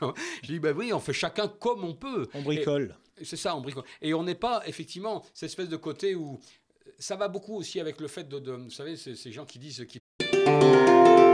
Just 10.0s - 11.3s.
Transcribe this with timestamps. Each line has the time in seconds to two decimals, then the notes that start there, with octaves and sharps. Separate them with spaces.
10.20 D5
10.33 G4
10.46 D3
10.61 C3
10.73 A#4
10.87 F4
11.05 A4
11.17 G4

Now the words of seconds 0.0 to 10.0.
Hein. Je dis, ben oui, on fait chacun comme on peut. On bricole. C'est ça, on bricole. Et on n'est pas, effectivement, cette espèce de côté où ça va beaucoup aussi avec le fait de, vous savez, ces gens qui disent, qui